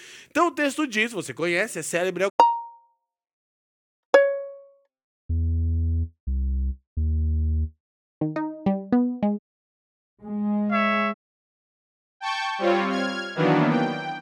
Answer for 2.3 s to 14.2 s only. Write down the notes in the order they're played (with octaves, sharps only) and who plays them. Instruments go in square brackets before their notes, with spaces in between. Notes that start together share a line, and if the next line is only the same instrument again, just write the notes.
[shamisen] A#5
C#5
[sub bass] E2
C2
D#2
[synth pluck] D#3
D#4
G3
B3
G#3
[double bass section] G#3
[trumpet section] C#5 E5
[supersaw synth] G5 A5 C#6 G6
G3 C4 F4 C#5
F6 G#6
D#3 E3 F#3 A#3 B3 D4
G5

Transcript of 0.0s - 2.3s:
Então o texto diz, você conhece, é célebre, ao